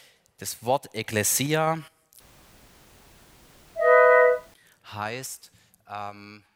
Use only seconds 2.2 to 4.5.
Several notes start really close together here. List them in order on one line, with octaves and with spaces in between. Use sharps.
E5 D#5 B4